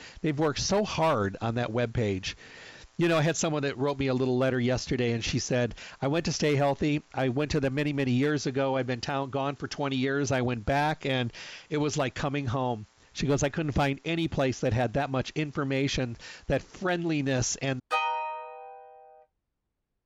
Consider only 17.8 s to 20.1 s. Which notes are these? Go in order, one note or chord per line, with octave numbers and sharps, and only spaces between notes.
B4 D#5 G5 A#5